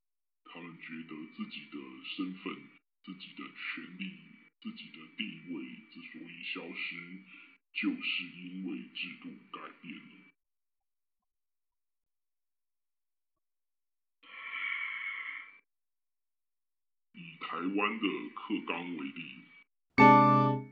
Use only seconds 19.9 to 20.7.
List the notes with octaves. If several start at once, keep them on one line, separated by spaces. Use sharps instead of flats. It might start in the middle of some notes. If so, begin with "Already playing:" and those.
C3 G#3 D4 A5 D6 C#7